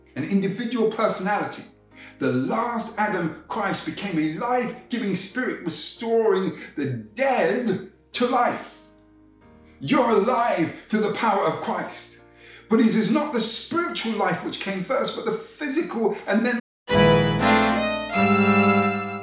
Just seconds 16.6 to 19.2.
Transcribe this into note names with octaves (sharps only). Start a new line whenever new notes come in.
A#1 G#2 D#3 E4 B4
A3 C4 D4 F4
D#5
G#2 G3 F5 E6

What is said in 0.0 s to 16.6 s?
an individual personality. The last Adam, Christ, became a life giving spirit, restoring the dead to life. You're alive to the power of Christ. But it is not the spiritual life which came first, but the physical and then